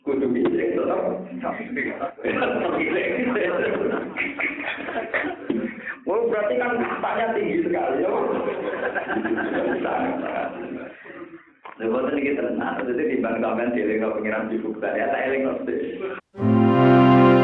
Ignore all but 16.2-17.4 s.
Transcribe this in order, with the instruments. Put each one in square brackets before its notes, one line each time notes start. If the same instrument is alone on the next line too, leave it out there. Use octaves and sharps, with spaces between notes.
[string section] A2 [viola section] G3 C4 F4
[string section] C3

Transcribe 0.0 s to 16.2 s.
kudu milik tetap Oh berarti kan katanya tinggi sekali ya. Lepas ini kita tenang, itu timbang sampean dieling ke pengiran di bukta, ya tak eling.